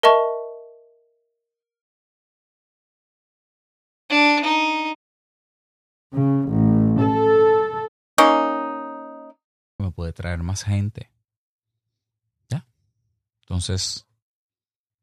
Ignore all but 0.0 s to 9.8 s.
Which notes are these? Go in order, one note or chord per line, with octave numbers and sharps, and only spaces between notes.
A#4 D#5 E5 A5 C#6
D4
D#4
C#3
A1
A4
A#3 C#4 D#4